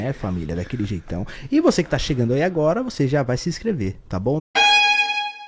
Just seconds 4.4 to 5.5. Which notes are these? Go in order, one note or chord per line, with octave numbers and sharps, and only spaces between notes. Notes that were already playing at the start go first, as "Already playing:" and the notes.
G#5